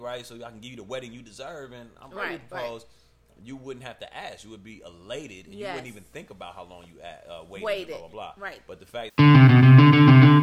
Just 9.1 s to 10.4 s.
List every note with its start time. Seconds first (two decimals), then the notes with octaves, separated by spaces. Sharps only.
9.19 D3
9.34 C3
9.49 B2
9.63 C3
9.78 D3
9.93 D3
10.07 C3
10.22 D3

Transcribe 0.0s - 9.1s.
right so I can give you the wedding you deserve, and I'm ready Right, to right. You wouldn't have to ask. You would be elated, and you wouldn't even think about how long you uh, waited. Waited. Blah blah blah. Right. But the fact